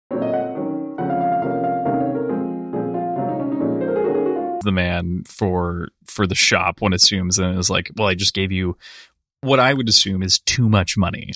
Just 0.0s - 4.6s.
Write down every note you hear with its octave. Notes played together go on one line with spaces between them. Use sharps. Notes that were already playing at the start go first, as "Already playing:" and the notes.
A#2 F#3 C4 C#5
D#5
F#5
D#3 F#3 C#4
C#3 F3 C4 F#5
F5
F5
F5
C3 F3 A#3 C#4 F5
F5
C3 D#3 A#3 C#4 F5
C#5
A#4
F3 G#3 C4 G#4
A#2 F3 C4 G#4
F4
C3 F#3 C4 F4
D#4
C#4
D#4
A#2 F3 G#3 C#4
C5
A#4
G#4
D#3 A#3 C#4 F#4
G#4
F#4
F4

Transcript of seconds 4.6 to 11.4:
the man for for the shop one assumes and is like, well, I just gave you what I would assume is too much money.